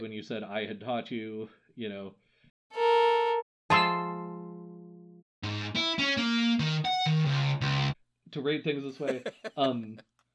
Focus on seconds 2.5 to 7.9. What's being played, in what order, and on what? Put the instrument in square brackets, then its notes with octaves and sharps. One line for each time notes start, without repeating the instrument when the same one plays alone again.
[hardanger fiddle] A4 A#4
[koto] F3 G#3 F4 [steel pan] A5 C6 E6
[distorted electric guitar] G#2
E4
C#4
A#3
D#3
F#5
D#3
C#2
C#2